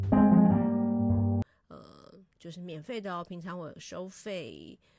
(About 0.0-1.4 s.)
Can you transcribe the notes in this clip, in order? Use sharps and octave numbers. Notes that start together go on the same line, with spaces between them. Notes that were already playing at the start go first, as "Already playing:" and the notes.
Already playing: G2
G#3 C4
F3 G#3
C4
G#2 G3 A#3
G2